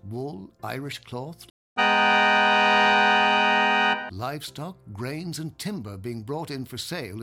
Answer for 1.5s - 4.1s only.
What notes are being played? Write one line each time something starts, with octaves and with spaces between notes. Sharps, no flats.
G#3 B3 G5 A#5 D#6 F#6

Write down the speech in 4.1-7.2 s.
livestock, grains, and timber being brought in for sale